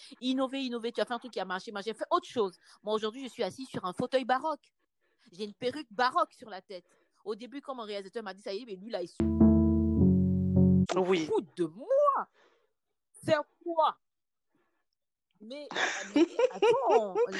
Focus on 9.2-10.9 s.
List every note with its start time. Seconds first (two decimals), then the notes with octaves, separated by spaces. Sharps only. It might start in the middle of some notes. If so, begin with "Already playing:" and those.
Already playing: E2 D#3 A3 E4
9.40 E2 D#3 A3 E4
9.97 F#2 C#3 F#3
10.55 F#2 C#3 F#3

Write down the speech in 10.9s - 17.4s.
fout de moi. C'est quoi? Mais, attends,